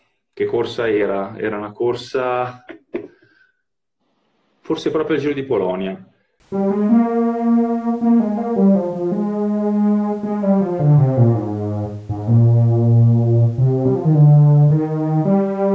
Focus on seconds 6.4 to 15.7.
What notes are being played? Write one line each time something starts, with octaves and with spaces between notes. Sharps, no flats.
G3
G#3
A#3
A#3
G#3
A#3
G3
F3
F3
G#3
G#3
G3
F3
D3
C3
A#2
G#2
G#2
A#2
C3
G3
F3
D#3
D3
D#3
G3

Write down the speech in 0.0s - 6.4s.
che corsa era? Era una corsa... Forse proprio il Giro di Polonia.